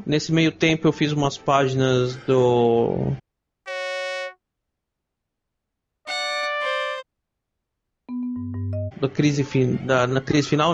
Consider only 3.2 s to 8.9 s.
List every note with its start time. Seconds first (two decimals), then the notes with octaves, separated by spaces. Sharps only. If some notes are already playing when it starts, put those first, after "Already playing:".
3.67 F#4 C#5
6.08 D5 F#5
6.62 C5
8.09 B3
8.23 B3
8.36 G2
8.55 G2
8.73 D#5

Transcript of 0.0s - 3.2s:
Nesse meio tempo eu fiz umas páginas do.